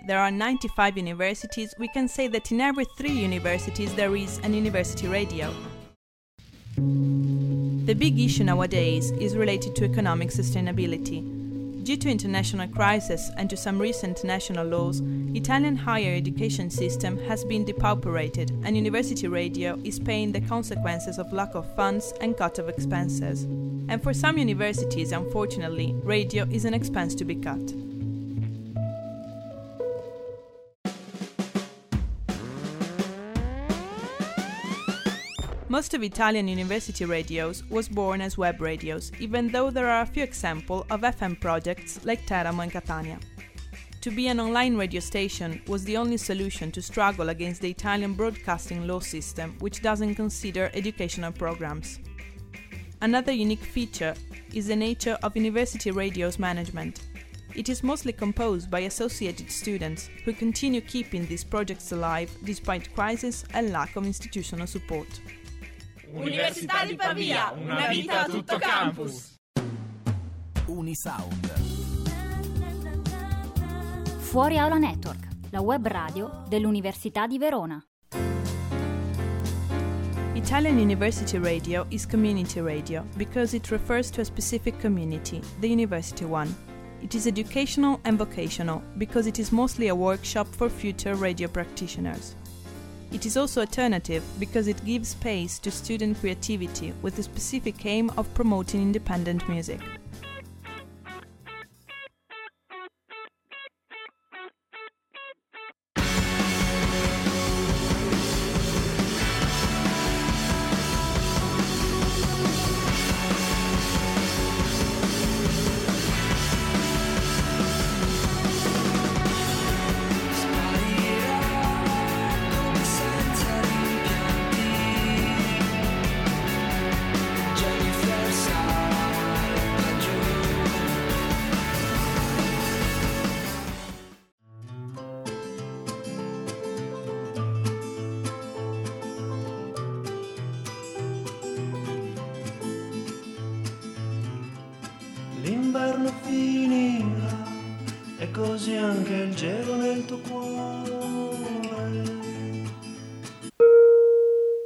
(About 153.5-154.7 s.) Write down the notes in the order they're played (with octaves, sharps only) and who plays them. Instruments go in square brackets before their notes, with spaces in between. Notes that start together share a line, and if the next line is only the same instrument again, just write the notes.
[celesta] A#4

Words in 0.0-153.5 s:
there are 95 universities, we can say that in every three universities there is an university radio. The big issue nowadays is related to economic sustainability. Due to international crisis and to some recent national laws, Italian higher education system has been depauperated and university radio is paying the consequences of lack of funds and cut of expenses. And for some universities, unfortunately, radio is an expense to be cut. Most of Italian university radios was born as web radios, even though there are a few examples of FM projects like Teramo and Catania. To be an online radio station was the only solution to struggle against the Italian broadcasting law system, which doesn't consider educational programs. Another unique feature is the nature of university radio's management. It is mostly composed by associated students who continue keeping these projects alive despite crisis and lack of institutional support. Università di Pavia, una vita a tutto campus. Unisound. Fuori Aula Network, la web radio dell'Università di Verona. Italian University Radio is community radio because it refers to a specific community, the university one. It is educational and vocational because it is mostly a workshop for future radio practitioners. It is also alternative because it gives space to student creativity with the specific aim of promoting independent music. Così anche il gelo nel tuo cuore